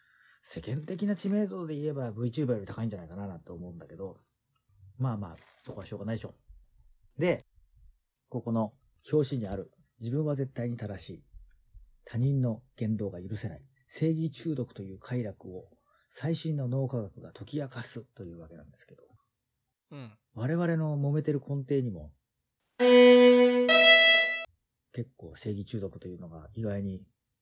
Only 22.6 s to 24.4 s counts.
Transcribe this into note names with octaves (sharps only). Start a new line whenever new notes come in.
B3
E5